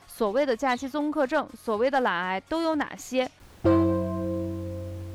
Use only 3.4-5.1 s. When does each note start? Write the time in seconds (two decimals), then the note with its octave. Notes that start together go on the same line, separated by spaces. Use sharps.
3.64 F#2 E4 C5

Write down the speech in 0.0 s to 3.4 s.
所谓的假期综合症，所谓的懒癌都有哪些？